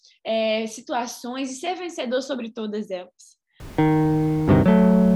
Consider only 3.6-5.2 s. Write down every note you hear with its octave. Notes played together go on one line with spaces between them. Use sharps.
D#3
D2 G2 C3 D#3
F#3 A3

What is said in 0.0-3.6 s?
é, situações e ser vencedor sobre todas elas.